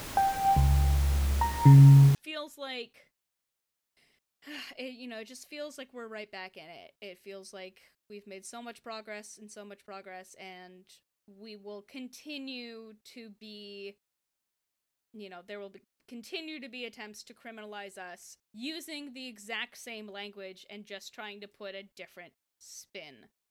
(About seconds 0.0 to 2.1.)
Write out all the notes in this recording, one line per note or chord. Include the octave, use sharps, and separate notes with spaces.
G5
C#2
A#5
C#3